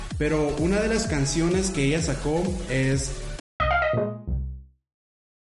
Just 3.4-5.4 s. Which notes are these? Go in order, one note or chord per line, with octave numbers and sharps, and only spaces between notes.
C2 D#5
F5
D#5
A#2 G#3
C2